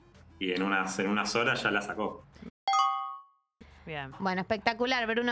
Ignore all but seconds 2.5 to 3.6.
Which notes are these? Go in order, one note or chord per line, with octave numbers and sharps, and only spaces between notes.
G5
D#6
C#6